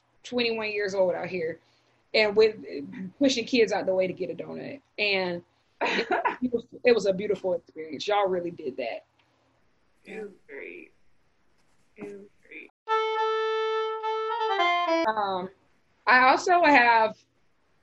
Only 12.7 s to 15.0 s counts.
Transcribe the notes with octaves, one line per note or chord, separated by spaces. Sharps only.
A4
A4
A4
A#4
A4
G4
F4
E4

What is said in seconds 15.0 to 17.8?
Um, I also have,